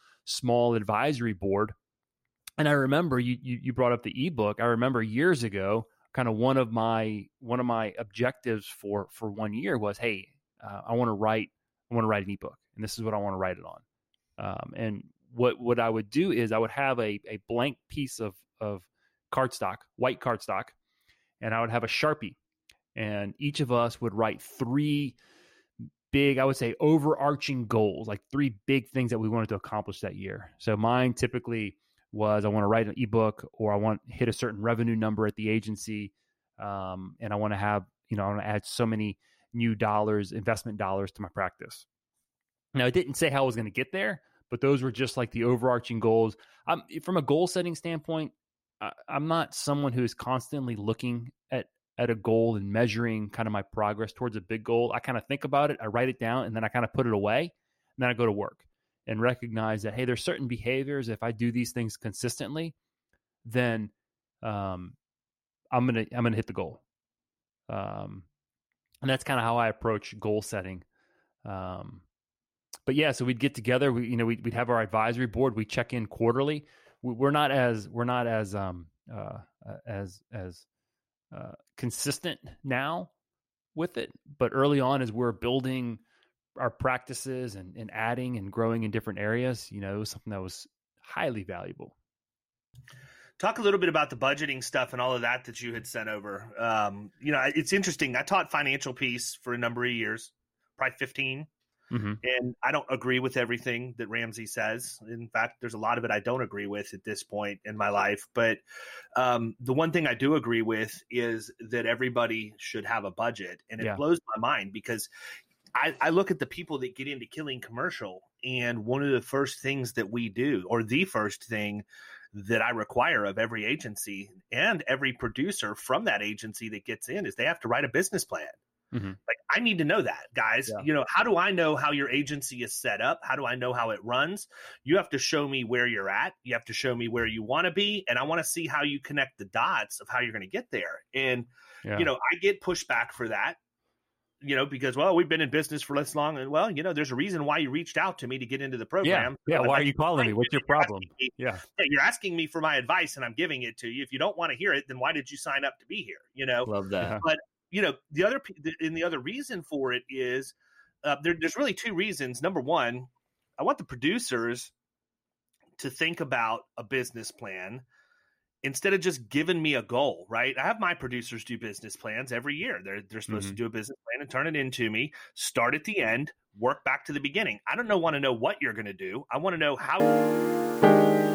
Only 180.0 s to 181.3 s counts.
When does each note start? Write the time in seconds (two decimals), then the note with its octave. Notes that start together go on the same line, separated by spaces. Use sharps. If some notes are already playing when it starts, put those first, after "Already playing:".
Already playing: D#3 A#3 D4 F4 G#4
180.82 D#3 G#3 D4 G4